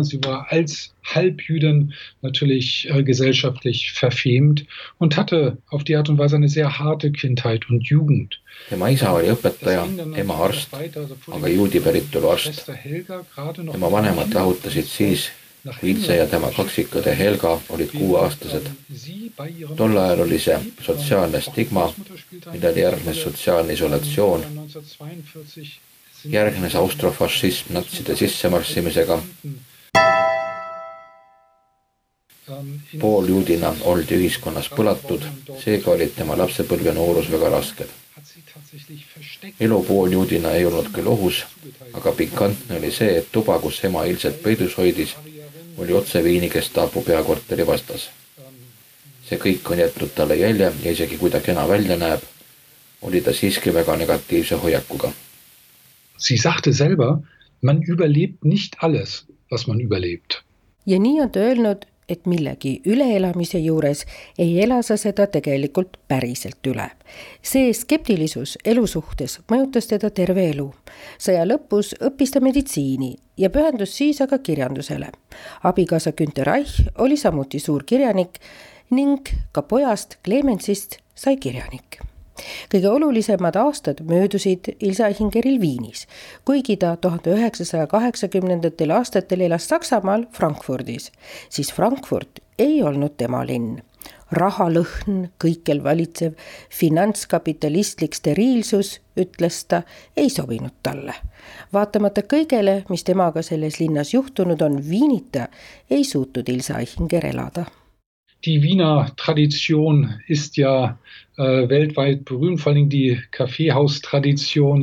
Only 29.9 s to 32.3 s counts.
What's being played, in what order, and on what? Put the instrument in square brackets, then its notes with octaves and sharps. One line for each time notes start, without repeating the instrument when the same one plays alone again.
[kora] E5 [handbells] G5 B5 A6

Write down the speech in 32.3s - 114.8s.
pooljuudina oldi ühiskonnas põlatud, seega olid tema lapsepõlv ja noorus väga rasked. elu pooljuudina ei olnud küll ohus, aga pikantne oli see, et tuba, kus ema ilmselt peidus hoidis oli otseviini Gestapo peakorteri vastas. see kõik on jätnud talle jälje ja isegi kui ta kena välja näeb, oli ta siiski väga negatiivse hoiakuga. Sie sagte selber, man überlebt nicht alles, was man überlebt. ja nii on ta öelnud et millegi üleelamise juures ei ela sa seda tegelikult päriselt üle. see skeptilisus elu suhtes mõjutas teda terve elu. sõja lõpus õppis ta meditsiini ja pühendus siis aga kirjandusele. abikaasa Günter Reich oli samuti suur kirjanik ning ka pojast Clemensist sai kirjanik kõige olulisemad aastad möödusid Ilse Eichingeril Viinis, kuigi ta tuhande üheksasaja kaheksakümnendatel aastatel elas Saksamaal Frankfurdis, siis Frankfurt ei olnud tema linn rahalõhn, kõikjal valitsev finantskapitalistlik steriilsus, ütles ta, ei sobinud talle. vaatamata kõigele, mis temaga selles linnas juhtunud on, Viinita ei suutnud Ilse Eichinger elada. Die Wiener Tradition ist ja äh, weltweit berühmt, vor allem die Kaffeehaustradition.